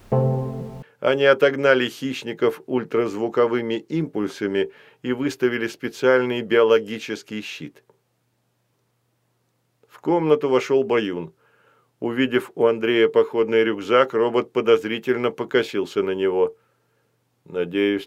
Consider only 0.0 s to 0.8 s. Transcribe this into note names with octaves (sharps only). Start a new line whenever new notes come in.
C3 A3 C4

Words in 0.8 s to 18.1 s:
они отогнали хищников ультразвуковыми импульсами и выставили специальный биологический щит. В комнату вошел Баюн. Увидев у Андрея походный рюкзак, робот подозрительно покосился на него. «Надеюсь,